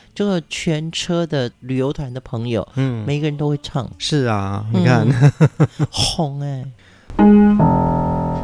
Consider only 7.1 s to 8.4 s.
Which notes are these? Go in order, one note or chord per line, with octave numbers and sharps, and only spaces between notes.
G#3
E1